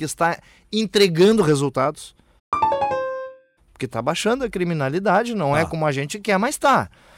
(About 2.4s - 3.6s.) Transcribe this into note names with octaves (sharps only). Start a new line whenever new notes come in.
D6
A5
C#5
G#5
C5